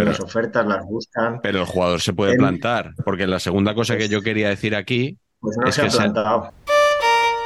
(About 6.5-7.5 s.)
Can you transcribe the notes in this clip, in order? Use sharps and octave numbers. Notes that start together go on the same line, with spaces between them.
D5
A#4